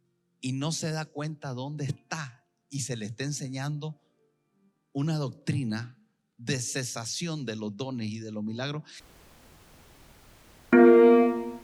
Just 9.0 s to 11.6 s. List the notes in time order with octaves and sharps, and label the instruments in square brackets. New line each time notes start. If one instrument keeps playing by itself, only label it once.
[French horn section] A#3 [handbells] B3 F4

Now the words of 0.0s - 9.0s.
y no se da cuenta dónde está y se le está enseñando una doctrina de cesación de los dones y de los milagros